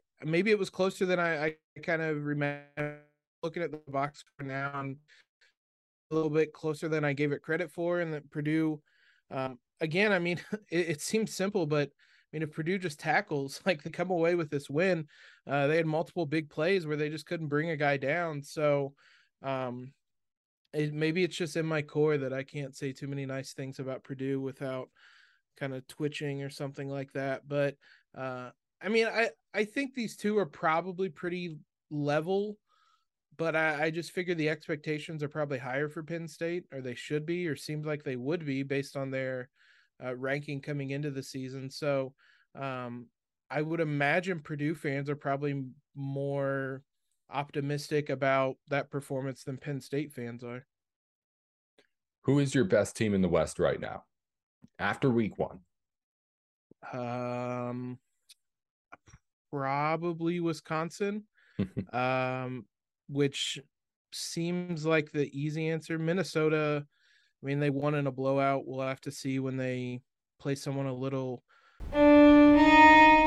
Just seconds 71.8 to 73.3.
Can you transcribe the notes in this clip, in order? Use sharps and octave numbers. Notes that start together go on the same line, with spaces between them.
D4
D#4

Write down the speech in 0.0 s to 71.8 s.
maybe it was closer than I, I kind of remember looking at the box score now and a little bit closer than I gave it credit for. And that Purdue, um, again, I mean, it, it seems simple, but I mean, if Purdue just tackles, like they come away with this win, uh, they had multiple big plays where they just couldn't bring a guy down. So, um, it, maybe it's just in my core that I can't say too many nice things about Purdue without kind of twitching or something like that. But uh, I mean, I I think these two are probably pretty level, but I, I just figure the expectations are probably higher for Penn State, or they should be, or seems like they would be based on their uh, ranking coming into the season. So um, I would imagine Purdue fans are probably more optimistic about that performance than Penn State fans are. Who is your best team in the West right now after week one? Um, probably Wisconsin, um, which seems like the easy answer. Minnesota, I mean, they won in a blowout. We'll have to see when they play someone a little